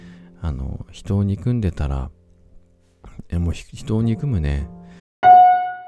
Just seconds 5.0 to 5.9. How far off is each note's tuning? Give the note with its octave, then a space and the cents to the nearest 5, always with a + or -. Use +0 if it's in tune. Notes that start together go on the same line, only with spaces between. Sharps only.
F#5 -30